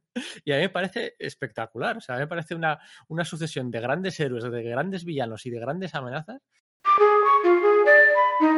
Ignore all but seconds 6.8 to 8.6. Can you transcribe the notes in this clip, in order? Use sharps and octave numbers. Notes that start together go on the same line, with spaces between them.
D6
G#4
C#6
F4
G#4
D5
B5
D#4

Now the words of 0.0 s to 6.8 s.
y a mí me parece espectacular, o sea, a mí me parece una, una sucesión de grandes héroes, de grandes villanos y de grandes amenazas